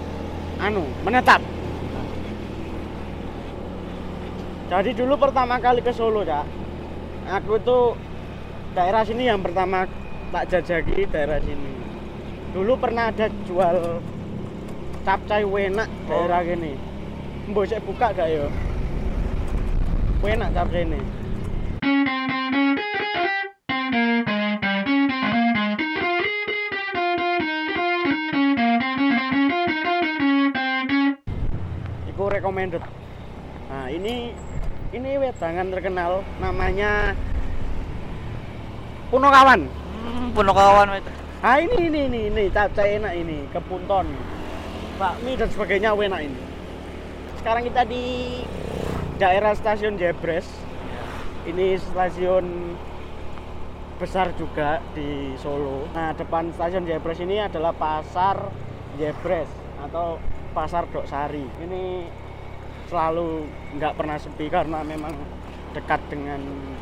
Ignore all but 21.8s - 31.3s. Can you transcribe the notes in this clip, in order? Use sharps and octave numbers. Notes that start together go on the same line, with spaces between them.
C#4
C4
C4
C#4
G#4
G4
G#4
F4
G4
C4
A#3
G#3
G3
C#4
C4
G#3
A#3
G#3
D#4
G4
F4
G4
G#4
G#4
G4
F4
F4
D#4
G4
F4
C#4
D#4
C#4
A#3
C4
C#4
A#3
C4
C#4
F4
D#4
F4
D#4
C#4
C4
C#4